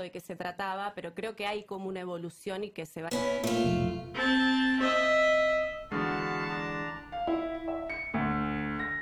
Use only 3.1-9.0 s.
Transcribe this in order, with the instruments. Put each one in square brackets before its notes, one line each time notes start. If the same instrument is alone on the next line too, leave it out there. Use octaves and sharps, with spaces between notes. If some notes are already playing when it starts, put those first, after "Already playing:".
[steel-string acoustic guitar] B3 C#4 E4
[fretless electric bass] A#2 [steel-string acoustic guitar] A3 F4
[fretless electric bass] F1 B1
[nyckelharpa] C4 A5
D#5 E5
[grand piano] D3 [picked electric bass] E3 G#3 [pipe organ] B3 F#4 F5 [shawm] A5
[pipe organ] D4 A#5
[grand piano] F5
E4
E5
C#7
D2
A#6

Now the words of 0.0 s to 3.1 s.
de qué se trataba, pero creo que hay como una evolución y que se va